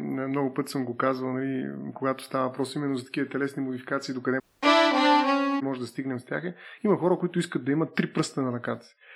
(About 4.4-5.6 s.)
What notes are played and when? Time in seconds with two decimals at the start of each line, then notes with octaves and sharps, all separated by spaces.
4.64 D4 E4
4.95 C4 D4
5.27 C#4